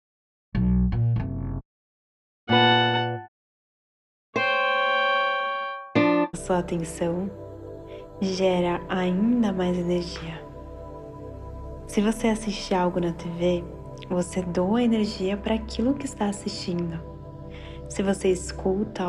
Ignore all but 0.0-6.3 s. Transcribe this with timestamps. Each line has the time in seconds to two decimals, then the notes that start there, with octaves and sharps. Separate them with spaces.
0.55 B1
0.92 A#2
1.16 F#1 C3
2.49 A#2 B4 F#5 A5
4.36 C5 C#5 G5
5.95 F3 D4